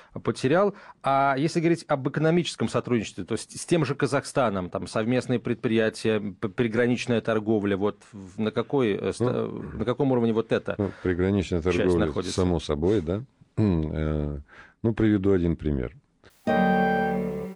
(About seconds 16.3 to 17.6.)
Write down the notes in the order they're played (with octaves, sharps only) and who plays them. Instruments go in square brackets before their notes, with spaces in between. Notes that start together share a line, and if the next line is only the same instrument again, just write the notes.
[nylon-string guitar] D2 D#5 [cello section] F#3 G3 [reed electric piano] A#3 C#5 [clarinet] G5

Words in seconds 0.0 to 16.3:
потерял. А если говорить об экономическом сотрудничестве, то есть с тем же Казахстаном, там совместные предприятия, приграничная торговля, вот на, какой, э, ну, на каком уровне вот это ну, Приграничная торговля, находится? само собой, да. Э, ну, приведу один пример.